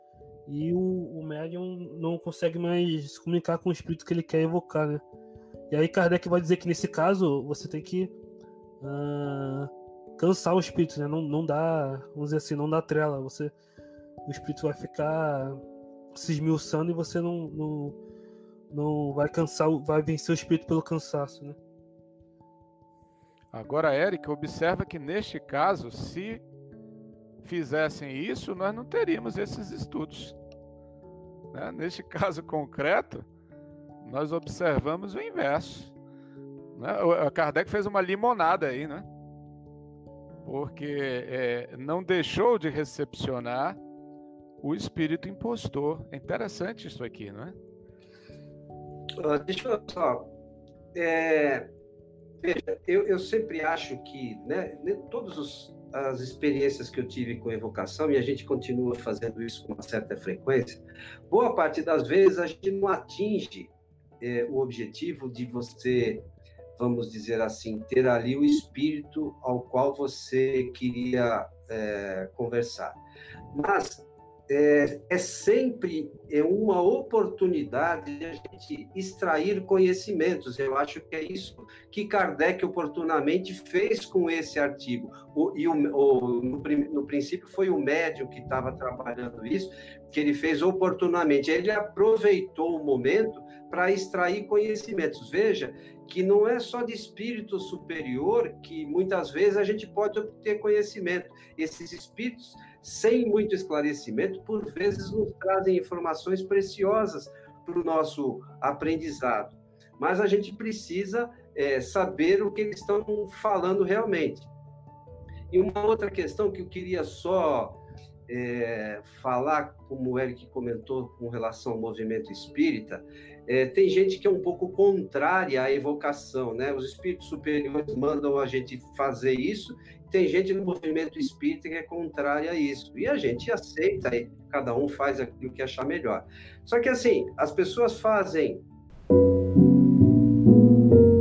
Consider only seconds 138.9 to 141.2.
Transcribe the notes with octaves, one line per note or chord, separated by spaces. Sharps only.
F#2 B4
C#3 F#3 B3
A#1
A#2 G#3 B3
F#1 A#4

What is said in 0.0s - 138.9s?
E o, o médium não consegue mais se comunicar com o espírito que ele quer evocar, né? E aí Kardec vai dizer que nesse caso você tem que uh, cansar o espírito, né? Não, não dá, vamos dizer assim, não dá trela. Você, o espírito vai ficar se esmiuçando e você não, não, não vai cansar, vai vencer o espírito pelo cansaço, né? Agora, Érica, observa que neste caso, se fizessem isso, nós não teríamos esses estudos. Né? Neste caso concreto, nós observamos o inverso. Né? O Kardec fez uma limonada aí, né? Porque é, não deixou de recepcionar o espírito impostor. É interessante isso aqui, não é? Uh, deixa eu só. É, veja, eu, eu sempre acho que né, todas as experiências que eu tive com evocação, e a gente continua fazendo isso com uma certa frequência, boa parte das vezes a gente não atinge é, o objetivo de você, vamos dizer assim, ter ali o espírito ao qual você queria é, conversar. Mas é, é, sempre é uma oportunidade de a gente extrair conhecimentos. Eu acho que é isso que Kardec oportunamente fez com esse artigo. O, e o, o no, no, princípio foi o médium que estava trabalhando isso, que ele fez oportunamente. Ele aproveitou o momento para extrair conhecimentos. Veja que não é só de espírito superior que muitas vezes a gente pode obter conhecimento. Esses espíritos, sem muito esclarecimento, por vezes nos trazem informações preciosas para o nosso aprendizado. Mas a gente precisa é, saber o que eles estão falando realmente. E uma outra questão que eu queria só é, falar, como o Eric comentou com relação ao movimento espírita, é, tem gente que é um pouco contrária à evocação, né? Os espíritos superiores mandam a gente fazer isso, tem gente no movimento espírita que é contrária a isso, e a gente aceita, e cada um faz aquilo que achar melhor. Só que assim, as pessoas fazem